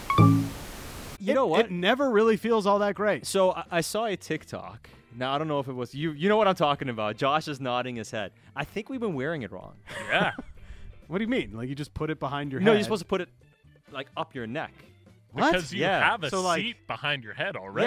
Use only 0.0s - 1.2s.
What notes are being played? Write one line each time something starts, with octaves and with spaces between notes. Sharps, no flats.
C#6
A2 E3 G#3 C#4 D6